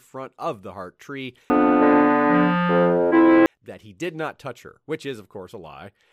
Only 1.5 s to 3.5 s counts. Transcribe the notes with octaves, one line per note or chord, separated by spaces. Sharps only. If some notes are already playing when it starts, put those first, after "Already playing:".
Already playing: F2 B3 D4
D3
F3
F2
F2 C4 E4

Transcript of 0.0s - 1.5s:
front of the heart tree